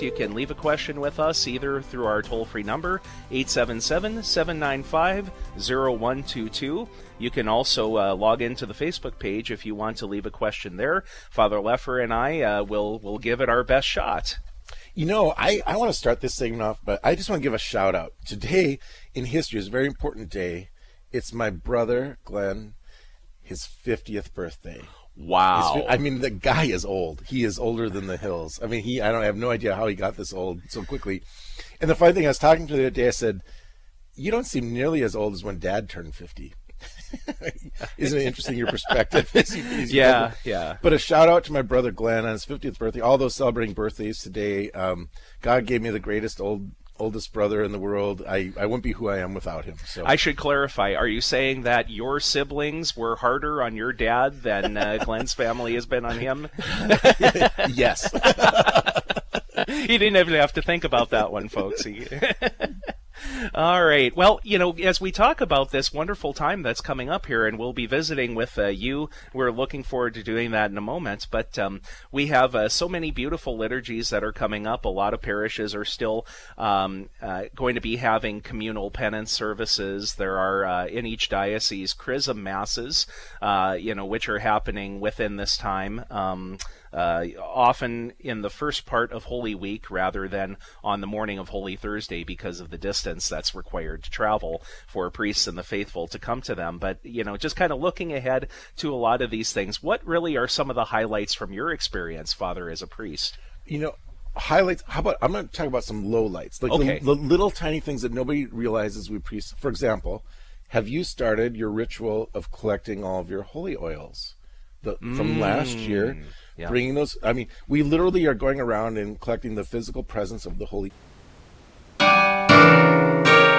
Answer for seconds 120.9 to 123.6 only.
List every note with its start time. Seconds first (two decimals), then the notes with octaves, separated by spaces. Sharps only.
122.00 G3 F#5 G#5
122.49 C#3 E3 D4 F#4 A#4 F#5
123.25 G4 A#4 C#5 D#5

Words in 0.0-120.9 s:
You can leave a question with us either through our toll free number, 877 795 0122. You can also uh, log into the Facebook page if you want to leave a question there. Father Leffer and I uh, will, will give it our best shot. You know, I, I want to start this segment off, but I just want to give a shout out. Today in history is a very important day. It's my brother, Glenn, his 50th birthday. Wow. His I mean, the guy is old. He is older than the hills. I mean, he, I don't I have no idea how he got this old so quickly. And the funny thing, I was talking to the other day, I said, You don't seem nearly as old as when dad turned 50. Isn't it interesting your perspective? as you Yeah, yeah. But a shout out to my brother Glenn on his 50th birthday. All those celebrating birthdays today. Um, God gave me the greatest old oldest brother in the world. I, I wouldn't be who I am without him. So I should clarify. Are you saying that your siblings were harder on your dad than uh, Glenn's family has been on him? yes. he didn't even have to think about that one, folks. He- All right. Well, you know, as we talk about this wonderful time that's coming up here, and we'll be visiting with uh, you, we're looking forward to doing that in a moment. But um, we have uh, so many beautiful liturgies that are coming up. A lot of parishes are still um, uh, going to be having communal penance services. There are uh, in each diocese chrism masses, uh, you know, which are happening within this time. Um, uh, often in the first part of Holy Week rather than on the morning of Holy Thursday because of the distance that's required to travel for priests and the faithful to come to them. But, you know, just kind of looking ahead to a lot of these things, what really are some of the highlights from your experience, Father, as a priest? you know, highlights. How about I'm going to talk about some low lights, like Okay. the, the little tiny things that nobody realizes we priests. For example, have you started your ritual of collecting all of your holy oils? The, from last year, Mm, yeah. bringing those. I mean, we literally are going around and collecting the physical presence of the Holy